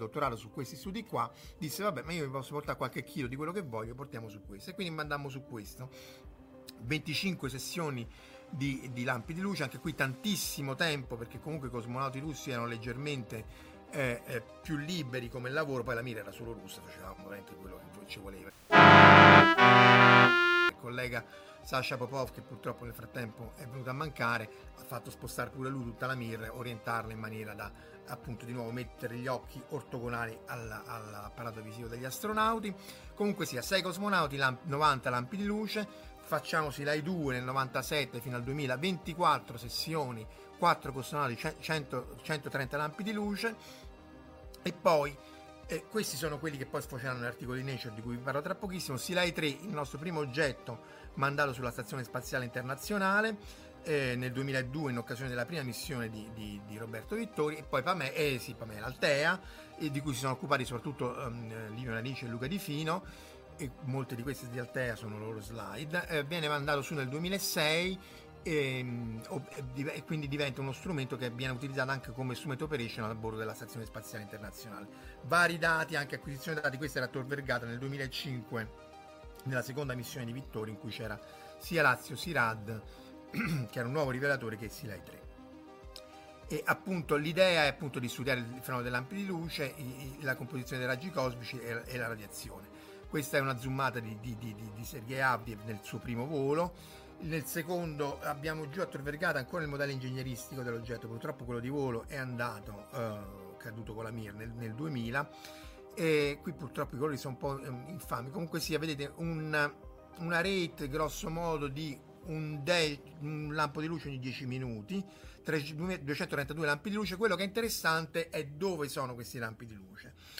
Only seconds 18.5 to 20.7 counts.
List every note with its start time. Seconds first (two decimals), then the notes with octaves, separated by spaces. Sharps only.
18.72 G2 D3 F3 G#3 E4
19.14 E4
19.56 B2 G3 F#4
19.99 F4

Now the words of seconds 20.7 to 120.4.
Il collega Sasha Popov, che purtroppo nel frattempo è venuto a mancare, ha fatto spostare pure lui tutta la mira, orientarla in maniera da appunto di nuovo mettere gli occhi ortogonali alla, all'apparato visivo degli astronauti. Comunque sia, 6 cosmonauti, lamp- 90 lampi di luce, facciamoci l'AI 2 nel 97 fino al 2000, 24 sessioni, 4 cosmonauti, 100, 130 lampi di luce e poi eh, questi sono quelli che poi sfoceranno nell'articolo di Nature di cui vi parlo tra pochissimo. Silai 3, il nostro primo oggetto mandato sulla Stazione Spaziale Internazionale eh, nel 2002 in occasione della prima missione di, di, di Roberto Vittori e poi Pamela, eh, sì, Pamela Altea, eh, di cui si sono occupati soprattutto um, Lino Narice e Luca Di Fino e molte di queste di Altea sono loro slide. Eh, viene mandato su nel 2006 Ehm, e, e, quindi diventa uno strumento che viene utilizzato anche come strumento operational a bordo della Stazione Spaziale Internazionale. Vari dati, anche acquisizione dati, questa era Tor Vergata nel 2005 nella seconda missione di Vittorio in cui c'era sia Lazio Sirad che era un nuovo rivelatore che Silai 3 e appunto l'idea è appunto di studiare il fenomeno delle lampi di luce, la composizione dei raggi cosmici e la radiazione. Questa è una zoomata di, di, di, di Sergei Avdiev nel suo primo volo nel secondo abbiamo giù Tor Vergata ancora il modello ingegneristico dell'oggetto, purtroppo quello di volo è andato, eh, caduto con la Mir nel, nel 2000 e qui purtroppo i colori sono un po' eh, infami, comunque sia, vedete un, una rate grosso modo di un, de- un, lampo di luce ogni 10 minuti, 232 lampi di luce, quello che è interessante è dove sono questi lampi di luce.